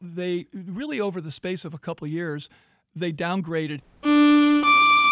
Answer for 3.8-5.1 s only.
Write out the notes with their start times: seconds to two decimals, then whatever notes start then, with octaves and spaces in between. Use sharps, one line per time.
4.05 D4
4.65 D6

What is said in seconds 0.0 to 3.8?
they really, over the space of a couple of years, they downgraded